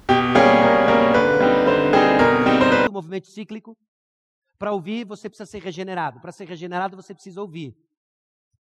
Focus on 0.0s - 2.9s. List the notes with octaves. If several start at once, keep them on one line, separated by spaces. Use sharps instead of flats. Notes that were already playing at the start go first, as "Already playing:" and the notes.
B2 G4
G3 A#3 C#4 G#4
B2 A#4
G3 A#3 C#4 A#4
D3 B4
G3 C4 D#4
D3 C5
G3 C4 D#4 G#4
B2 A#4
G3 C4 D#4
C5
B4